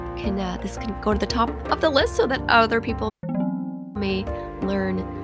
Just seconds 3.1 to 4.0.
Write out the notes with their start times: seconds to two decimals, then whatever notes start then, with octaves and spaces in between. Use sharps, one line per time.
3.23 E3
3.29 B3
3.34 F#3
3.40 C4